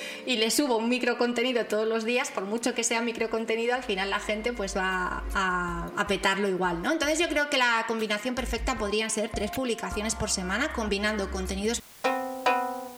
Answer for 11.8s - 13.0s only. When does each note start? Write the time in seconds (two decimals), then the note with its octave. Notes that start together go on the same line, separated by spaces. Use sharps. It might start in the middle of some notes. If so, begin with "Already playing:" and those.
12.04 B3 C4
12.46 B3 C4